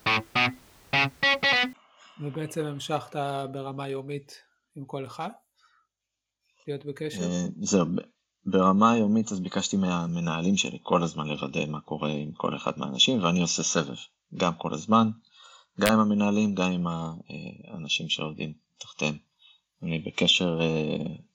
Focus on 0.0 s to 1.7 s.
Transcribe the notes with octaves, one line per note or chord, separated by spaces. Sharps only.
A2
B2
C#3
C#4
C#4
B3